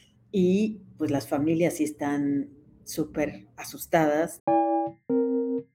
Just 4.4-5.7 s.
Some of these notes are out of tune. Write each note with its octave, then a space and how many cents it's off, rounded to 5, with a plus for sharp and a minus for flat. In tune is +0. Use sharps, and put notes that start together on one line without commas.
E4 -5 D5 -30 G#5 -40
C4 +0 A#4 +0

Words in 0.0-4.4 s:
Y pues las familias sí están súper asustadas,